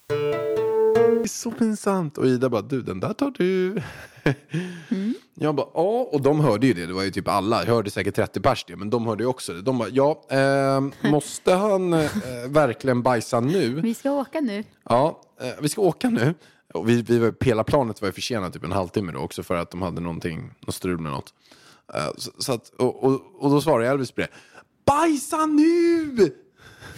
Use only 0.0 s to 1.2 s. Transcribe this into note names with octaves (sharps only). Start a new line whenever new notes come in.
D3
E4
A3
A#3